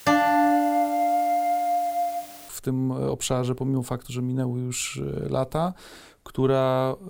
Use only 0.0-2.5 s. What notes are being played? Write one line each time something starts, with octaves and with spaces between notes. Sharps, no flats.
D4 F5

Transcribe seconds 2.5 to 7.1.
w tym obszarze, pomimo faktu, że minęły już lata która